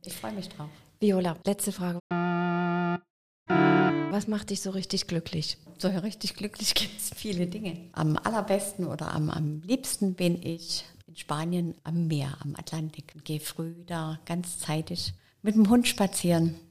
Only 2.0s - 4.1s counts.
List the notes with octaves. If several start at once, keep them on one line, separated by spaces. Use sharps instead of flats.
F3
D3 F#3 E4 F4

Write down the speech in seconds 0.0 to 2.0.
Ich freue mich drauf. Viola, letzte Frage.